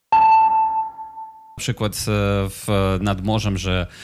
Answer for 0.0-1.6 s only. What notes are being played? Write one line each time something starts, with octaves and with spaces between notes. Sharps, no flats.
A5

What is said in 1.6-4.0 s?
przykład w, nad morzem, że